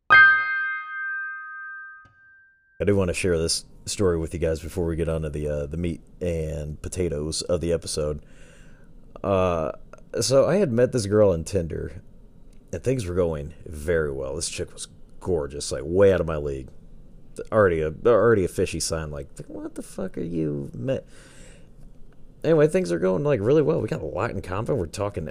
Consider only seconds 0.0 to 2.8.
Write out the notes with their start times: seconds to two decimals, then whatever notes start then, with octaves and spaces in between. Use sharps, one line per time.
0.10 D#6 G6 C7